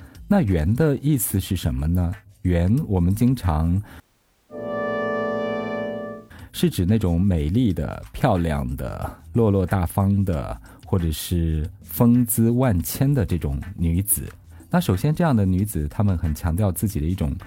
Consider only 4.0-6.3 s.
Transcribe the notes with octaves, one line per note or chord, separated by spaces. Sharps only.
A#1 A2 A3 B3 D5